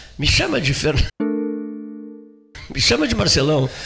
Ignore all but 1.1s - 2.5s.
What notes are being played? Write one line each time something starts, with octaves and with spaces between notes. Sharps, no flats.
A3 D4 A4 A#4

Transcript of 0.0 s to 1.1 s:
me chama de Fer...